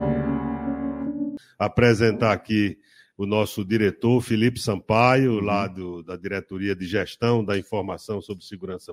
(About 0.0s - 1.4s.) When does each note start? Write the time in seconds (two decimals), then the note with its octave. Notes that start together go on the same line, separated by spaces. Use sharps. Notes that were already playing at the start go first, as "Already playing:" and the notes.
Already playing: D2 C#3 G3 A#3 D4
0.27 C#4
0.67 C#4
1.07 D4